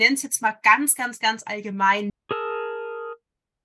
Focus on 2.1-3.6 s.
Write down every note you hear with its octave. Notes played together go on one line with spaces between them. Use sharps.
G#4 A#4 A5 E6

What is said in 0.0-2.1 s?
nenne es jetzt mal ganz, ganz, ganz allgemein